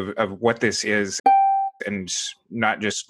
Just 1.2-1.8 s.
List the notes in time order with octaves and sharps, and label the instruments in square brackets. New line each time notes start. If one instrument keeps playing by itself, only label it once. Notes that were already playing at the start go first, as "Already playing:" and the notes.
[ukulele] G5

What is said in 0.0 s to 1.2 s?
of, of what this is